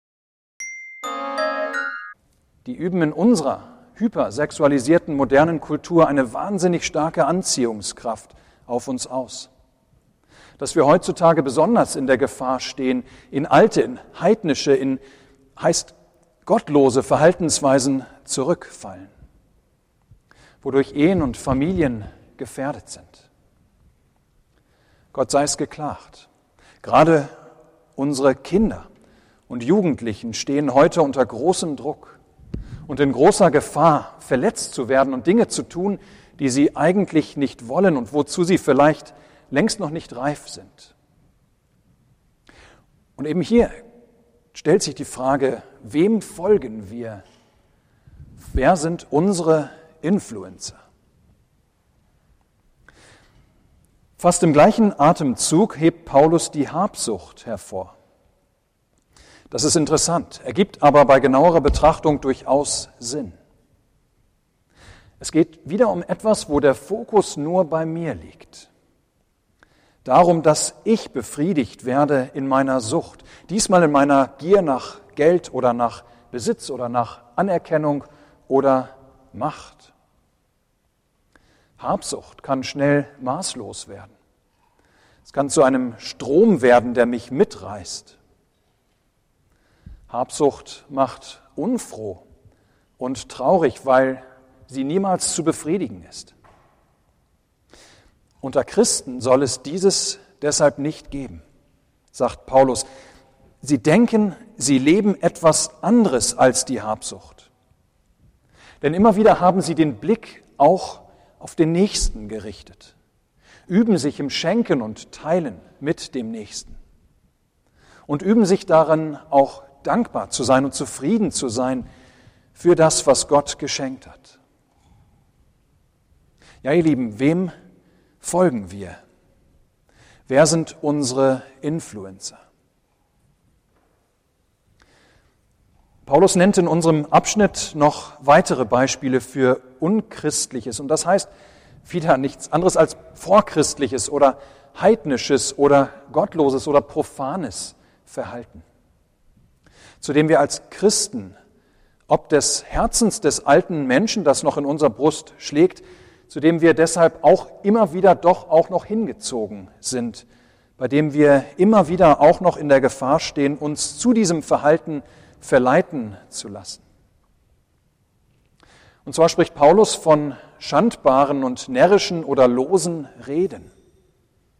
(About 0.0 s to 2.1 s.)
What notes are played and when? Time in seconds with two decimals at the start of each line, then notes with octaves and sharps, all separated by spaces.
0.60 C7
1.04 A#3 C4 C#4 D#6
1.38 D#5 E6 G#6
1.73 F6 F#6 A#6